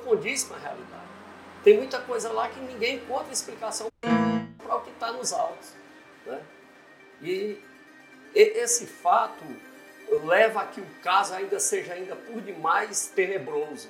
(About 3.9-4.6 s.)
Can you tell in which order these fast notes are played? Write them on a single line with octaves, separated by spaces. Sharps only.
A#3 E3 A2